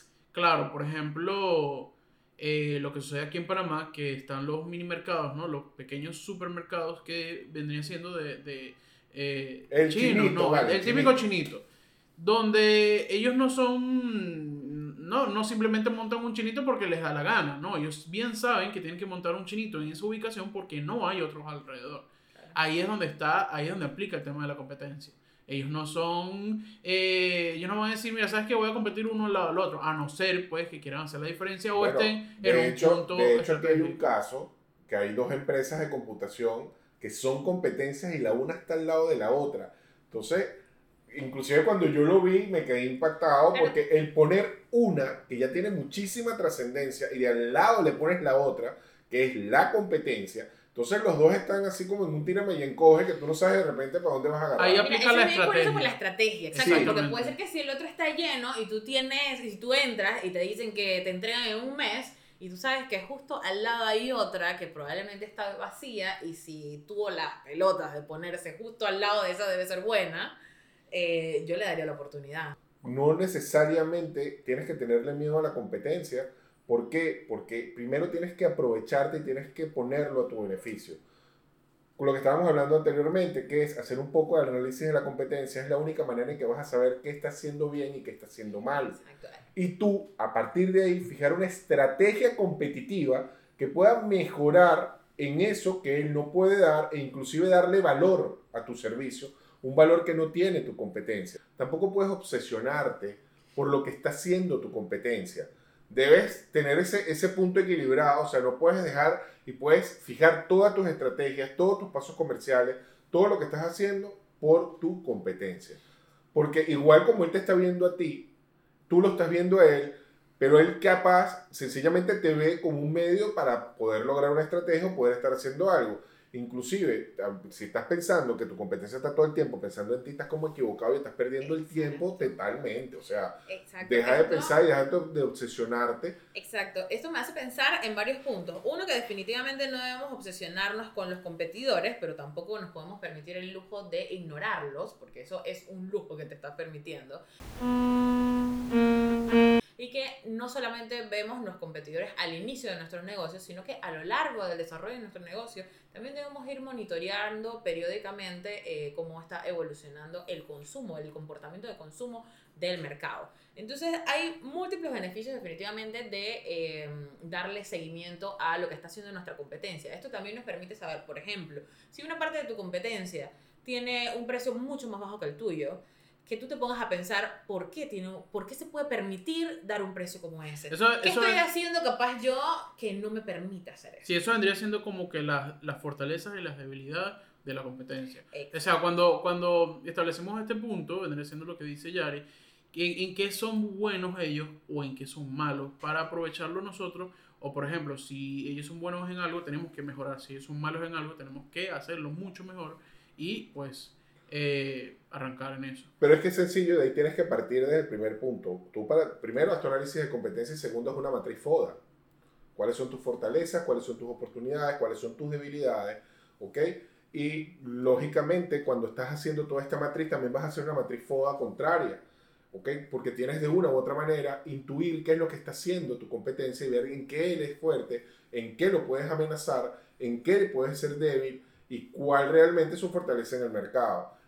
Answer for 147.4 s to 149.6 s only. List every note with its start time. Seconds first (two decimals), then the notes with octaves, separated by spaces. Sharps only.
147.59 B3
148.72 A#3
149.29 A#3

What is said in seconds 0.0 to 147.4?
claro, por ejemplo, eh, lo que sucede aquí en Panamá, que están los mini mercados, ¿no? Los pequeños supermercados que vendrían siendo de, de eh, el chinito, ¿no? el típico chinito, donde ellos no son no, no simplemente montan un chinito porque les da la gana, no, ellos bien saben que tienen que montar un chinito en esa ubicación porque no hay otros alrededor. Ahí es donde está, ahí es donde aplica el tema de la competencia. Ellos no son, eh, ellos no van a decir, mira, sabes que voy a competir uno al lado del otro, a no ser pues que quieran hacer la diferencia o estén en un hecho, punto. De hecho, aquí hay un caso que hay dos empresas de computación que son competencias y la una está al lado de la otra. Entonces, inclusive cuando yo lo vi me quedé impactado porque el poner una que ya tiene muchísima trascendencia y de al lado le pones la otra, que es la competencia, entonces los dos están así como en un tírame y encoge que tú no sabes de repente para dónde vas a agarrar. Ahí aplica la estrategia. Por la estrategia, exacto. porque puede ser que si el otro está lleno y tú tienes, y tú entras y te dicen que te entregan en un mes, y tú sabes que justo al lado hay otra que probablemente está vacía y si tuvo las pelotas de ponerse justo al lado de esa debe ser buena, eh, yo le daría la oportunidad. No necesariamente tienes que tenerle miedo a la competencia. ¿Por qué? Porque primero tienes que aprovecharte y tienes que ponerlo a tu beneficio con lo que estábamos hablando anteriormente, que es hacer un poco de análisis de la competencia, es la única manera en que vas a saber qué está haciendo bien y qué está haciendo mal. Y tú, a partir de ahí, fijar una estrategia competitiva que pueda mejorar en eso que él no puede dar e inclusive darle valor a tu servicio, un valor que no tiene tu competencia. Tampoco puedes obsesionarte por lo que está haciendo tu competencia debes tener ese, ese punto equilibrado, o sea, no puedes dejar y puedes fijar todas tus estrategias, todos tus pasos comerciales, todo lo que estás haciendo por tu competencia. Porque igual como él te está viendo a ti, tú lo estás viendo a él, pero él capaz sencillamente te ve como un medio para poder lograr una estrategia o poder estar haciendo algo. Inclusive, si estás pensando que tu competencia está todo el tiempo pensando en ti, estás como equivocado y estás perdiendo el tiempo totalmente. O sea, deja de pensar y deja de, obsesionarte. Exacto. Esto me hace pensar en varios puntos. Uno, que definitivamente no debemos obsesionarnos con los competidores, pero tampoco nos podemos permitir el lujo de ignorarlos, porque eso es un lujo que te estás permitiendo.